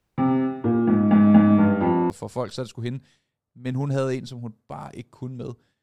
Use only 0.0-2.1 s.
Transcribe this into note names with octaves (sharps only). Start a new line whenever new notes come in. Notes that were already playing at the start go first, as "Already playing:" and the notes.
C3
A#2
G#2
G#2
G#2
G2
F2